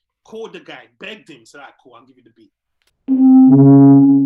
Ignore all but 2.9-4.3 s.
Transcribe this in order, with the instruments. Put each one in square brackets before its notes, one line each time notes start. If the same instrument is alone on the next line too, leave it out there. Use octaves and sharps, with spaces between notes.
[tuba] C4
C#3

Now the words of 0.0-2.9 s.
called the guy, begged him, said, "All right, cool, I'll give you the beat."